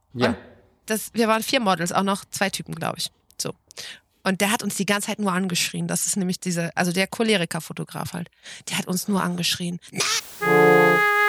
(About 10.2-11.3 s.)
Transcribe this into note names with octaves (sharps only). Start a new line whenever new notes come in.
D3 F3 G#4